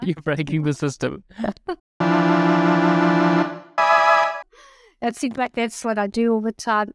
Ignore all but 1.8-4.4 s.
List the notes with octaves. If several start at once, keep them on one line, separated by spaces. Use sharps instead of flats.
E3 F3 D4
D5 E5 G#5 B5 D#6